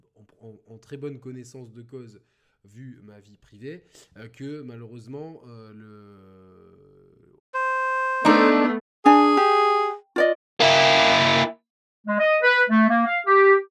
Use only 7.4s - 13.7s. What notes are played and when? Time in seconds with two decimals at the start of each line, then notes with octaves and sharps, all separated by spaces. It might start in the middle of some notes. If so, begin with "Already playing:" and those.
7.54 C5
8.25 A3 B3 D4 D#4
9.06 D4 G#4 G#5
9.37 G4
10.16 F4 D5 D#5
10.60 A#3 E4
12.07 G#3
12.19 D#5
12.43 B4
12.69 A3
12.89 A#3
13.06 F5
13.26 G4